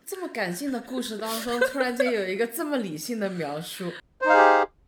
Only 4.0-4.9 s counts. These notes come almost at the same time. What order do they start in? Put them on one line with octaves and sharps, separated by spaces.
C5 D#4 F5 G#4 G4